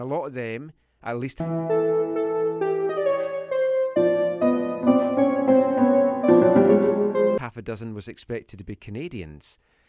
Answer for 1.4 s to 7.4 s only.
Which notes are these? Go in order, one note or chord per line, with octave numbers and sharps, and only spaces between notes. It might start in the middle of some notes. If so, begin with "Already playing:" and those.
Already playing: E3
A4
A4
G4
D#5
D5
C#5
C5
F3 D5
B3 D#5
B3
C4 D5
C#4 C#5
C4 C5
B3 C#5
D5
F3
F#3
G3
G#3 C#5
C5